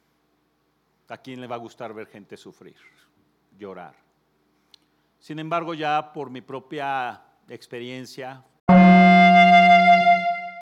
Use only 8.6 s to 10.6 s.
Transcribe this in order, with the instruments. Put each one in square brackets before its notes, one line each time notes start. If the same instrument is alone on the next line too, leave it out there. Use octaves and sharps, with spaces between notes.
[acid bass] F#3 [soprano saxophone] F5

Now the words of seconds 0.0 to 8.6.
¿A quién le va a gustar ver gente sufrir, llorar? Sin embargo, ya por mi propia experiencia,